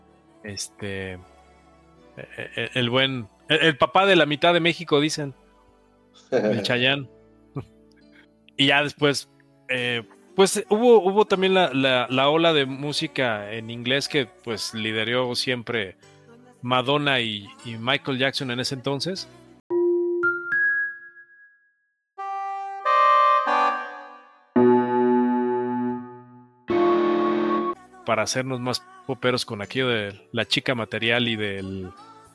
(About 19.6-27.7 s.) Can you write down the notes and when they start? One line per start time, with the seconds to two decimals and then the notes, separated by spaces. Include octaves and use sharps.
19.70 F4
20.23 F6
20.52 G#6
22.18 G4
22.85 C5 D5 D#5
23.47 B3 D4 C#5 D5 G5 G#5
24.56 B2
26.70 A3 D4 D#4 F4 C#6